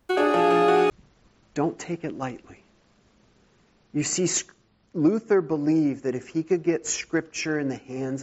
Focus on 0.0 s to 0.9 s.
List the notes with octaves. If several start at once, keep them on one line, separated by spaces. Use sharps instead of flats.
F#4
D4 G#4
F3
F3
F#4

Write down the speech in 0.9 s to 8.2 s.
Don't take it lightly. You see, Luther believed that if he could get Scripture in the hands